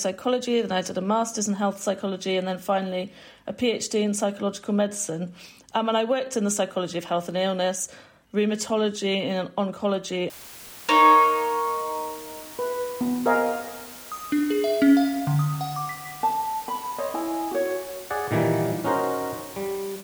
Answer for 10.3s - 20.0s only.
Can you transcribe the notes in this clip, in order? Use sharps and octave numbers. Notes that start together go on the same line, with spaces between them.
A#3 D#4 C#5
B4
B3
A#4 C5 D#5 F5 G#5
D#6
D4
G#4
E5
C#4
F5
D3
D#6
F#5
D6
B6
A5
B5
C5 C#5 D#5
E4 D#5 G#5
F#4 C#5
G#4 D5 F#5
A#2 D#3 E3 G3 A#3
C#4 D#4 F#4 A#4 C5
G3